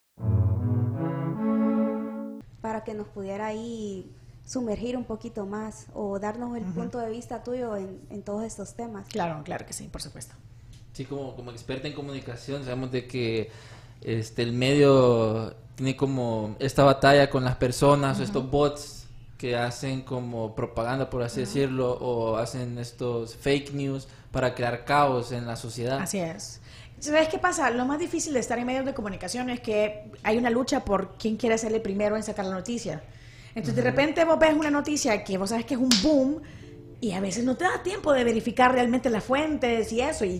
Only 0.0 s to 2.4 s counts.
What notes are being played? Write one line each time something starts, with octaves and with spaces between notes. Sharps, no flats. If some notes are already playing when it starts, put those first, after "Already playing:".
F#2 A2
G#2 B2
C#3 E3
A3 C#4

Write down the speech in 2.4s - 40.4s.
para que nos pudiera ahí sumergir un poquito más o darnos el punto de vista tuyo en, en todos estos temas. Claro, claro que sí, por supuesto. Sí, como, como experta en comunicación, sabemos de que este, el medio tiene como esta batalla con las personas, o estos bots que hacen como propaganda, por así decirlo, o hacen estos fake news para crear caos en la sociedad. Así es. ¿Sabes qué pasa? Lo más difícil de estar en medios de comunicación es que hay una lucha por quién quiere ser el primero en sacar la noticia. Entonces, de repente vos ves una noticia que vos sabes que es un boom y a veces no te da tiempo de verificar realmente las fuentes y eso, y